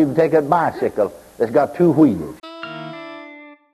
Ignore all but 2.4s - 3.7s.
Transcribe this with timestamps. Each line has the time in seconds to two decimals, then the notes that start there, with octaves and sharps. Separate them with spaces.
2.43 E4
2.63 D#3 A#3 F6
2.93 D4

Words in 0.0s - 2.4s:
you can take a bicycle that's got two wheels,